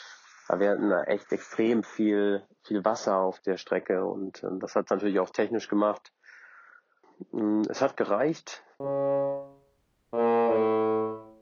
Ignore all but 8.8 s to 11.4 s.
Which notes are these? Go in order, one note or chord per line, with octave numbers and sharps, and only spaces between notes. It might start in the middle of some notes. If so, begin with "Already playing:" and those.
Already playing: C#3
A#2
A2